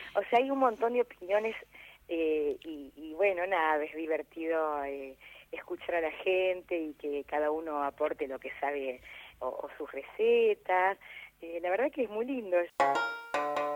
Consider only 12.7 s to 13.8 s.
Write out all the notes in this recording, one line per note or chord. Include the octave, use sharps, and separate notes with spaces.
C#3
A#4
D3
D3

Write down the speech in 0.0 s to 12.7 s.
O sea, hay un montón de opiniones eh, y, y bueno, nada, es divertido eh, escuchar a la gente y que cada uno aporte lo que sabe o, o sus recetas. Eh, la verdad que es muy lindo.